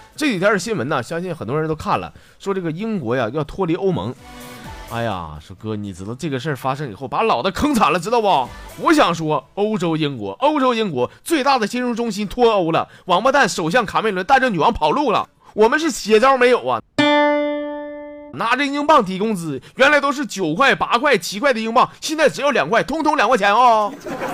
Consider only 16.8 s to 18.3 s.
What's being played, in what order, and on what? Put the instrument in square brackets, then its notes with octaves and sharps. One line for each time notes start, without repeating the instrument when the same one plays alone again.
[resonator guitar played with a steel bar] D4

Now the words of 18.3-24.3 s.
拿着英镑抵工资，原来都是九块、八块、七块的英镑，现在只要两块，通通两块钱哦。